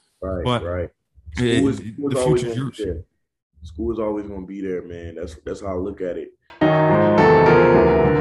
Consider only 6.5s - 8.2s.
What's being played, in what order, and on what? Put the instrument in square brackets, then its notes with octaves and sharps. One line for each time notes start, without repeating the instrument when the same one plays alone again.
[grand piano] F#2 D#3 F#3 D#4
G#2 F3
E2 C3 D#3 F#3 A4
E2 C#3 F3 A#4
D2 C3 E3
D3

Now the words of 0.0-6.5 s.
Right. But right. Is, school the future's yours school is always gonna be there, man. That's that's how I look at it.